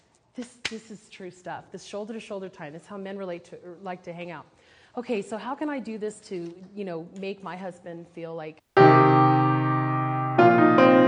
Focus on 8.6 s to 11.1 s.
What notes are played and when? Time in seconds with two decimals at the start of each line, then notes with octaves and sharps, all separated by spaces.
8.77 C3 D#3 G4
10.38 A#2 F3 F4
10.58 D#4
10.78 C4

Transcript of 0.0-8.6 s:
this, this is true stuff. This shoulder to shoulder time. This is how men relate to, like to hang out okay, so how can I do this to, you know, make my husband feel like